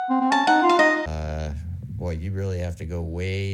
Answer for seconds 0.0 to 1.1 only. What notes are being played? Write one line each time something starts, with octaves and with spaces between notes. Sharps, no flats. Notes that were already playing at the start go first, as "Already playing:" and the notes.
Already playing: F#5
C4
C4
C#4 A5
D#4 F#5
F4
F5
D#4 D#5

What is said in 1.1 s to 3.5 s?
Boy, you really have to go way